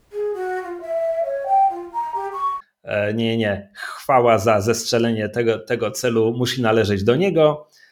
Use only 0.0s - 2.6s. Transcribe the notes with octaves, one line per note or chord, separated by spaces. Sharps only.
G#4
F#4
F4
E5
C#5
G5
F4
A#5
G4
C#6